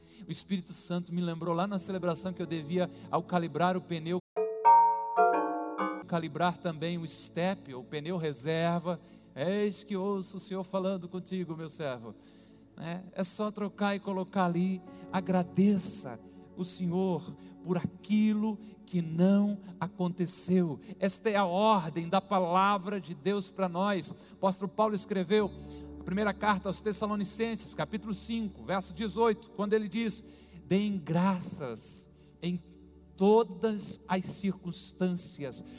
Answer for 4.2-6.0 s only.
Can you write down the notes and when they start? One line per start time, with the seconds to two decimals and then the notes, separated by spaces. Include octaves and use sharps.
4.36 A4 E5
4.65 C#5 G5 A#5 D6
5.16 F#4 A4 B4 F5 D6
5.33 D4 D#4 C#5 D5 A5 C#6
5.78 D#4 C5 G#5 C6 D6 D#6